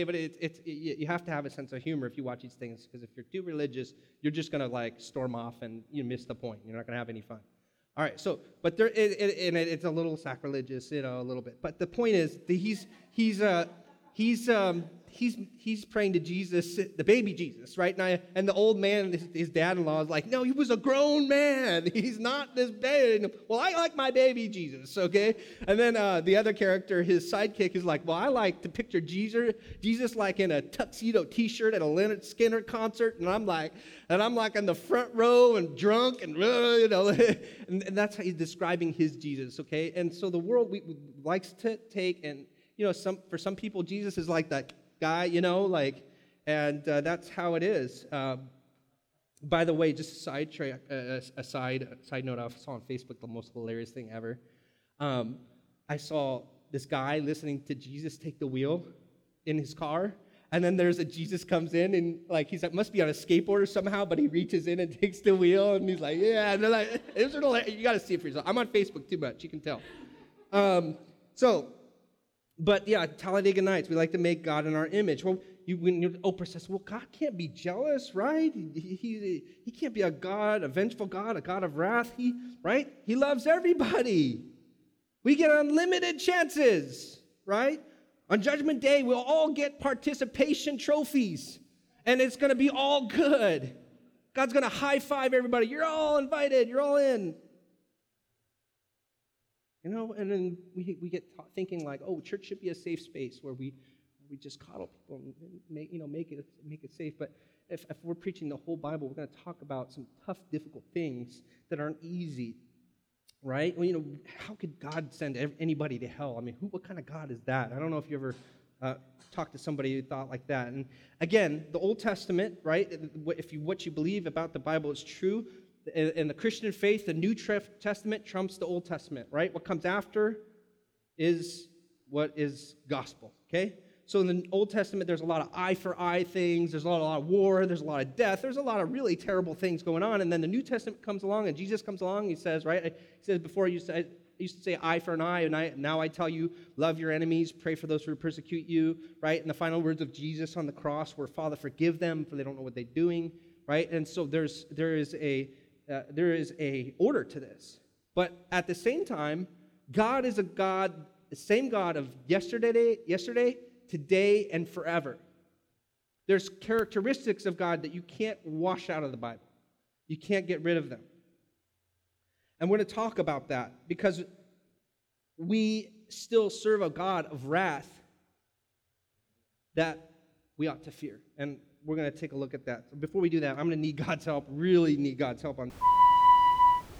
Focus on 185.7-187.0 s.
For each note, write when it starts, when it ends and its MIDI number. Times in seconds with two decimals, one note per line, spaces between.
185.84 186.77 83